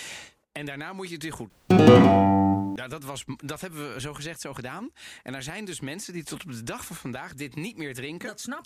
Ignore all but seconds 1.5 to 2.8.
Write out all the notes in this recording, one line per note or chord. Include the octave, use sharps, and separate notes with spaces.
F#3
D#3
B2
F#2
G2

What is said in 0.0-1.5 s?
En daarna moet je het weer goed.